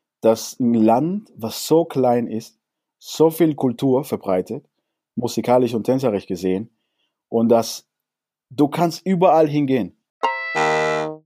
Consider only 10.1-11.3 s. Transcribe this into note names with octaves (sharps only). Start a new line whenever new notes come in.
C5 E5 A#5
D#2 D#3